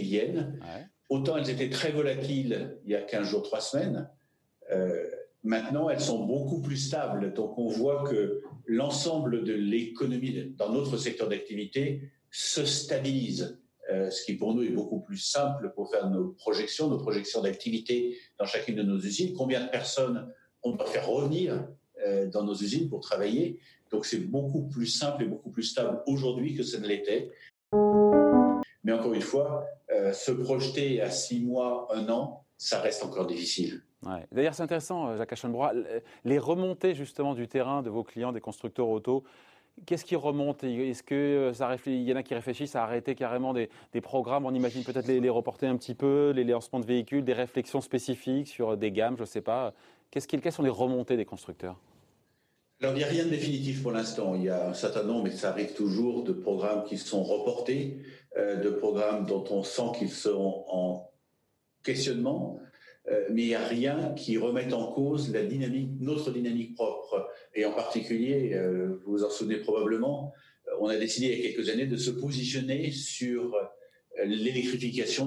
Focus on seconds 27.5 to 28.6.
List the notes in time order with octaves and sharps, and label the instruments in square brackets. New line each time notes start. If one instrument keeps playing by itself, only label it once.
[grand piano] G#3
G#3
D4
B3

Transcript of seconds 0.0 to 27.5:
viennent, autant elles étaient très volatiles il y a 15 jours, 3 semaines, euh, maintenant elles sont beaucoup plus stables. Donc on voit que l'ensemble de l'économie dans notre secteur d'activité se stabilise. Euh, ce qui pour nous est beaucoup plus simple pour faire nos projections, nos projections d'activité dans chacune de nos usines. Combien de personnes on doit faire revenir euh, dans nos usines pour travailler. Donc c'est beaucoup plus simple et beaucoup plus stable aujourd'hui que ce ne l'était.